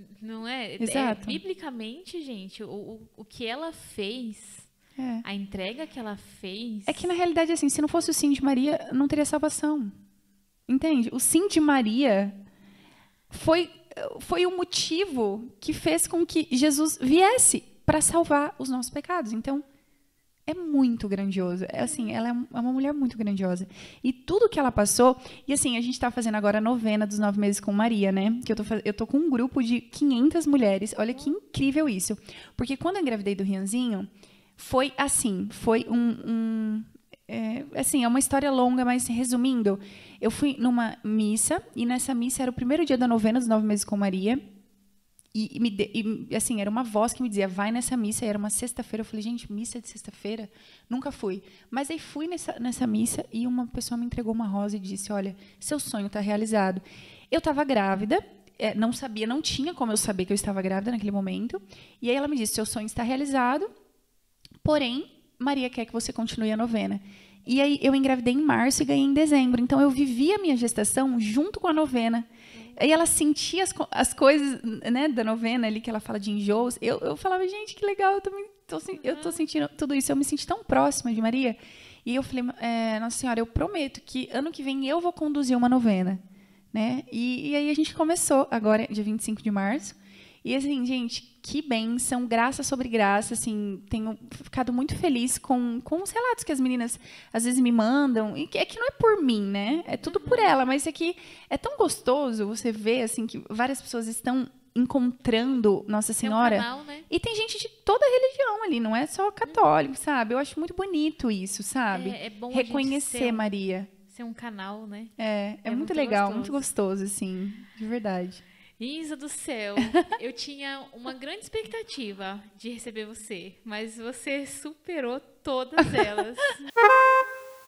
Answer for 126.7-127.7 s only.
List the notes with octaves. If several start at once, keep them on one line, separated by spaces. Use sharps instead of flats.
A#4
G#4
C5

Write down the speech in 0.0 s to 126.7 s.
não é? é Exato. É, biblicamente, gente, o, o, o que ela fez. É. A entrega que ela fez. É que na realidade, assim, se não fosse o sim de Maria, não teria salvação. Entende? O sim de Maria foi, foi o motivo que fez com que Jesus viesse para salvar os nossos pecados. Então, é muito grandioso. É assim, ela é, é uma mulher muito grandiosa. E tudo que ela passou, e assim, a gente está fazendo agora a novena dos nove meses com Maria, né? Que eu tô, eu tô com um grupo de 500 mulheres. Olha que incrível isso. Porque quando eu engravidei do Rianzinho, foi assim, foi um, um é, assim, é uma história longa, mas resumindo, eu fui numa missa, e nessa missa era o primeiro dia da novena dos nove meses com Maria. E, e, me de, e, assim, era uma voz que me dizia, vai nessa missa. E era uma sexta-feira. Eu falei, gente, missa de sexta-feira? Nunca fui. Mas aí fui nessa, nessa missa e uma pessoa me entregou uma rosa e disse, olha, seu sonho está realizado. Eu estava grávida, é, não sabia, não tinha como eu saber que eu estava grávida naquele momento. E aí ela me disse, seu sonho está realizado, porém, Maria quer que você continue a novena. E aí eu engravidei em março e ganhei em dezembro. Então eu vivi a minha gestação junto com a novena. Aí ela sentia as, as coisas né, da novena ali, que ela fala de enjoos. Eu, eu falava, gente, que legal, eu também tô, eu tô sentindo tudo isso. Eu me senti tão próxima de Maria. E eu falei, é, Nossa Senhora, eu prometo que ano que vem eu vou conduzir uma novena. Né? E, e aí a gente começou, agora, dia 25 de março. E assim, gente, que bênção, graça sobre graça, assim, tenho ficado muito feliz com, com os relatos que as meninas às vezes me mandam, e que, é que não é por mim, né? É tudo por ela, mas é que é tão gostoso você ver, assim, que várias pessoas estão encontrando Nossa Senhora. É um canal, né? E tem gente de toda religião ali, não é só católico, sabe? Eu acho muito bonito isso, sabe? É, é bom Reconhecer ser Maria. Ser um canal, né? É, é, É muito, muito legal, gostoso. muito gostoso, assim, de verdade. Isa do céu, eu tinha uma grande expectativa de receber você, mas você superou todas elas.